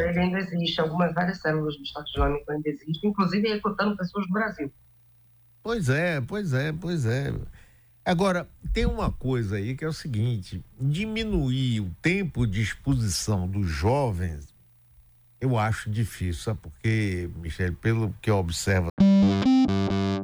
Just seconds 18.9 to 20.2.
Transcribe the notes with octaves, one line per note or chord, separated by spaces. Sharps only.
G3
G2
C4
G2
G2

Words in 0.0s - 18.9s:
ele ainda existe. Algumas várias células do Estado Islâmico ainda existem, inclusive recrutando pessoas do Brasil. Pois é, pois é, pois é. Agora, tem uma coisa aí que é o seguinte: diminuir o tempo de exposição dos jovens, eu acho difícil, sabe? Porque, Michele, pelo que eu observo